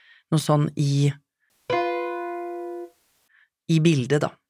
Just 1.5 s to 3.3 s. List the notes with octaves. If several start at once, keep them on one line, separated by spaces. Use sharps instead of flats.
F4 B4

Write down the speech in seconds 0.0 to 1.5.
noe sånn i